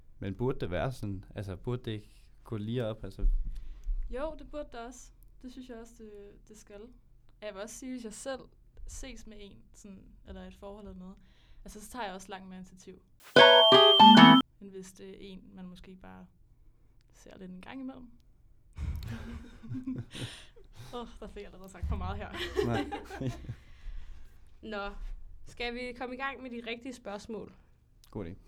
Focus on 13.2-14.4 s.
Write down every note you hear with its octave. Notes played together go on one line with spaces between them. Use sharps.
B4 C#5 E5 A5 A#5 C#6 G7
G4 G#4
G#3 A#3 A5
E3 A3 B3 C4 E6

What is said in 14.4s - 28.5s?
end hvis det er en, man måske bare ser lidt en gang imellem. Åh, oh, der fik jeg allerede sagt for meget her. Nej. Nå, skal vi komme i gang med de rigtige spørgsmål? God idé.